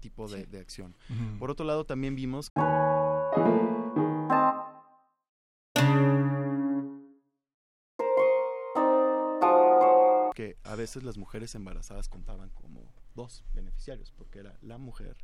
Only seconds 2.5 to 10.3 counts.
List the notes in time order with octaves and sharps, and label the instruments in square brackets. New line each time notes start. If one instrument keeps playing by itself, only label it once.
[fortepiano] D#2 [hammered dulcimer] B4 C#5 G#5
[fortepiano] E3 G#4 D#5
[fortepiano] F3 A3 A#3 [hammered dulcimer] B4
[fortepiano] D#3 G#4
[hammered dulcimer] C4 D#5 A5
[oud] C#3 D4
[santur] A#4 C5
C6 C#6 D#6
C4 D#4 D5
F3 G#3 F#4
C5 C#5